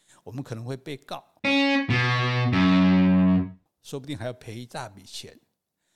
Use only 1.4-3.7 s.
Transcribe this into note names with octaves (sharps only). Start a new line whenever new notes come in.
C#4
B2
F#2